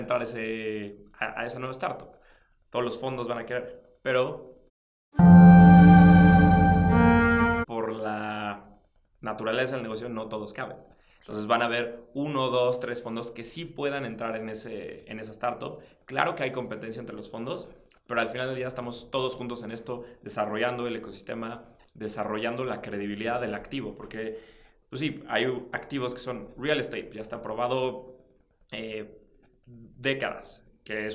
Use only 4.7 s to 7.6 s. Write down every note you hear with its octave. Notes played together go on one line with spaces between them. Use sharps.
G1 F2 F3 D4 G5
A#3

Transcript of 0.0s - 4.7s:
entrar ese, a, a esa nueva startup. Todos los fondos van a querer, pero